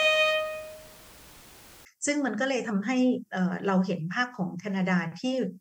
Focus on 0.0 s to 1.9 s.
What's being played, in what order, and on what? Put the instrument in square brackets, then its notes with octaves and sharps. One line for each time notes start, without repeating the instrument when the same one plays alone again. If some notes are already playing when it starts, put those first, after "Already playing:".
Already playing: [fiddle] D#5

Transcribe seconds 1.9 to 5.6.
ซึ่งมันก็เลยทำให้เเราเห็นภาพของแคนาดาที่